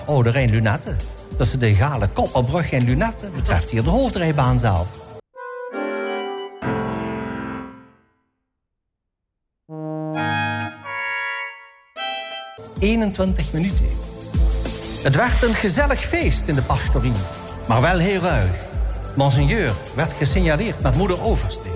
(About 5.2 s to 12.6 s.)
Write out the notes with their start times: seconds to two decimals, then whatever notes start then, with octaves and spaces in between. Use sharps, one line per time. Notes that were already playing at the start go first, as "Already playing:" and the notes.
5.36 B4 C5
5.72 A3 C4 D4 F4 G4 A#4 C#5
6.04 F#5 B5
6.62 C2 F2 A2
9.70 D#3
10.15 G#2 A#3 D#4 G#5 F6
10.85 A#4 C#5 B5
11.96 E5 G5